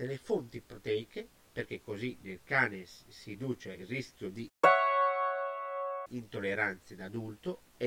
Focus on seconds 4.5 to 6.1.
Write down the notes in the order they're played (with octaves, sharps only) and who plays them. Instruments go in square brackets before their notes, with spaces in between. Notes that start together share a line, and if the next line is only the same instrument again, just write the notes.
[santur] C#5 E5 F#5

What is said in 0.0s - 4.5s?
le fonti proteiche, perché così nel cane si riduce il rischio di